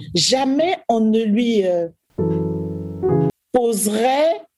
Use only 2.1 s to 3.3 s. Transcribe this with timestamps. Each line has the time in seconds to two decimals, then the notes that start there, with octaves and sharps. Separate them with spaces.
2.18 F#2 E3 A4
3.03 F#4
3.08 C#3 E3 G#4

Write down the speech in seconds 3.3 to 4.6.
poserait